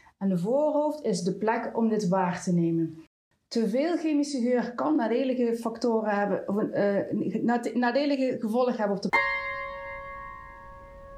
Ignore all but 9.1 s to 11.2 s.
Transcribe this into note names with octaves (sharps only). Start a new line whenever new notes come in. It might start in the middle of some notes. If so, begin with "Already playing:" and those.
C#5 A#5 C6